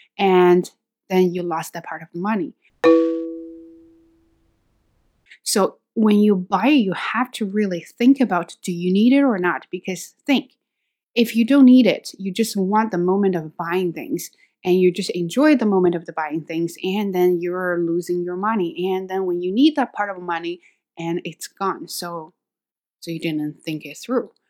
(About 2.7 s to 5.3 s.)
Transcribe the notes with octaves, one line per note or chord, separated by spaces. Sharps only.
E4 B4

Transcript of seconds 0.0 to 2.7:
and then you lost that part of the money.